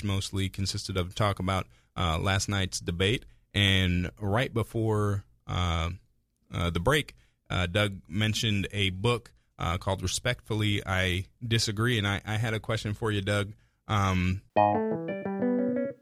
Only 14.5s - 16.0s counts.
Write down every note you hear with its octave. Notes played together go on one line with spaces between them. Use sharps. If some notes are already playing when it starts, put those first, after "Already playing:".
G#2 D#5
A3
E3
G3 D5
G3
B3
C#4
C#4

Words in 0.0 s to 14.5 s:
mostly consisted of talk about uh, last night's debate. And right before uh, uh, the break, uh, Doug mentioned a book uh, called "Respectfully I Disagree," and I, I had a question for you, Doug, um,